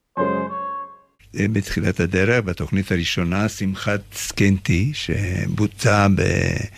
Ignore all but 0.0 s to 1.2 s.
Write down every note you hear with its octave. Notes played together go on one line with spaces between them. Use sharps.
F#2 C#3 G#3 C5
C#5